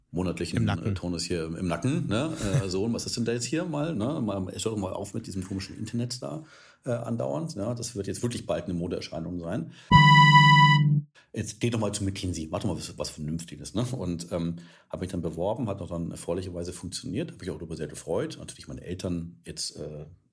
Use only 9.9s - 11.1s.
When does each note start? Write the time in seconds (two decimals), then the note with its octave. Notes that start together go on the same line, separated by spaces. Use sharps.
9.91 D3 E3 G3 B5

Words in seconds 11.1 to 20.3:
Jetzt geh doch mal zu McKinsey, mach doch mal was, was Vernünftiges. Ne? Und ähm, habe mich dann beworben, hat auch dann erfreulicherweise funktioniert. Habe ich auch darüber sehr gefreut. Natürlich meine Eltern jetzt äh,